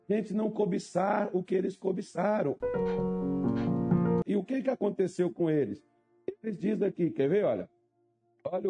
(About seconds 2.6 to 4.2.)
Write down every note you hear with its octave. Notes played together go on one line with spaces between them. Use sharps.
B4
F#3 A#4
F#3
C#3
A#2
F3
F3
A#4